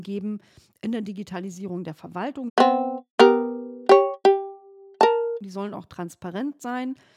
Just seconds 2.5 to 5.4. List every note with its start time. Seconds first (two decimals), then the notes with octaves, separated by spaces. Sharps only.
2.58 B3 C4
3.19 B3 G4 A#4
3.89 G4 C#5
4.25 G4
5.01 A#4 A5